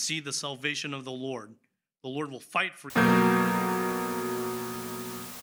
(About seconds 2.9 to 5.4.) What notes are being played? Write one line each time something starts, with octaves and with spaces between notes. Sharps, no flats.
F2 B2 F#3 A#3 A#4 G6